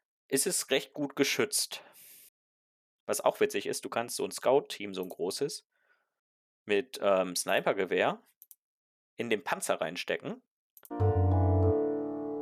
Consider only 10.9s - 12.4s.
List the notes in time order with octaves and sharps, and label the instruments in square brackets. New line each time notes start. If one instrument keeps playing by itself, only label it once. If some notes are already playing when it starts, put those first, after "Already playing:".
Already playing: [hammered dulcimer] F3 A#3 D4
[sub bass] G2 [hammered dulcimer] D3
[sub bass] F#2
[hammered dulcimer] E3
A2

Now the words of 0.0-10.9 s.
ist es recht gut geschützt. Was auch witzig ist, du kannst so ein Scout-Team, so ein großes, mit ähm, Snipergewehr in den Panzer reinstecken.